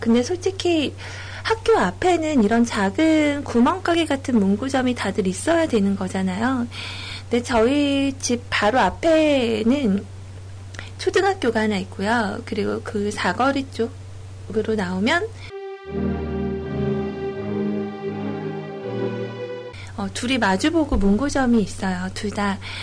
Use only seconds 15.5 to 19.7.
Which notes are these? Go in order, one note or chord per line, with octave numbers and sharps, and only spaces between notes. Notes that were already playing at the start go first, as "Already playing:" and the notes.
Already playing: G4
D#2 C#3 G3 A#3
E2 C#3 G#3 G4
G#2 D#3 G#3 G4
G#2 D#3 G#3 C#4
A#2 G3 C#4 B4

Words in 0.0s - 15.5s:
근데 솔직히 학교 앞에는 이런 작은 구멍가게 같은 문구점이 다들 있어야 되는 거잖아요. 근데 저희 집 바로 앞에는 초등학교가 하나 있고요. 그리고 그 사거리 쪽으로 나오면